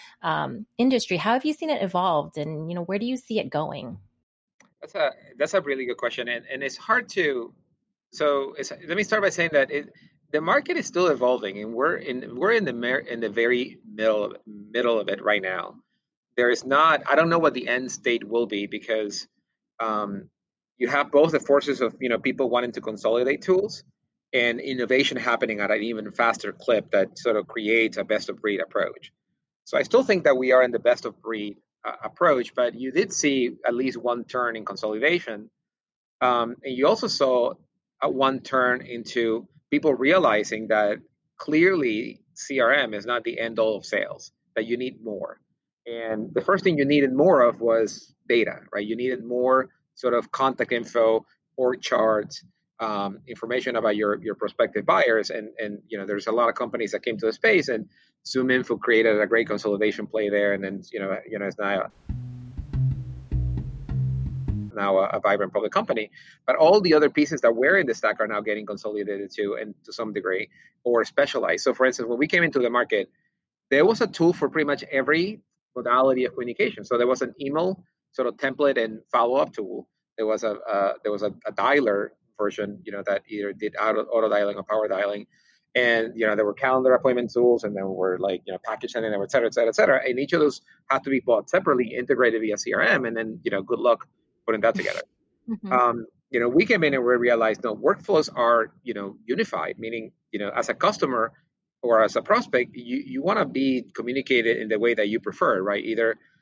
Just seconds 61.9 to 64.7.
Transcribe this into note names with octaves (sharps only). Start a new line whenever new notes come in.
B2
D3
C3
B1
B1
F#1
C2
F1
G#2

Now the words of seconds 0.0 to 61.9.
um, industry? How have you seen it evolved, and you know, where do you see it going? That's a that's a really good question, and and it's hard to. So let me start by saying that it, the market is still evolving, and we're in we're in the mer- in the very middle middle of it right now. There is not. I don't know what the end state will be because um, you have both the forces of you know people wanting to consolidate tools and innovation happening at an even faster clip that sort of creates a best of breed approach. So I still think that we are in the best of breed uh, approach, but you did see at least one turn in consolidation, um, and you also saw a one turn into people realizing that clearly CRM is not the end all of sales; that you need more. And the first thing you needed more of was data, right? You needed more sort of contact info or charts, um, information about your your prospective buyers. And and you know, there's a lot of companies that came to the space, and ZoomInfo created a great consolidation play there, and then you know, you know, it's now